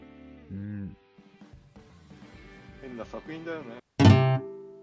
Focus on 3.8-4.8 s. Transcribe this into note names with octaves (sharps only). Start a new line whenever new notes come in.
C#3
A2
C3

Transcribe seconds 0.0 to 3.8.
うん。変な作品だよね、